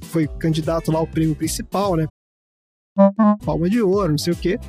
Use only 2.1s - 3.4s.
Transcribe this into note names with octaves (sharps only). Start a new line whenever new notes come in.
G3
A3
G#3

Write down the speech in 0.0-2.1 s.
Foi candidato lá ao prêmio principal, né?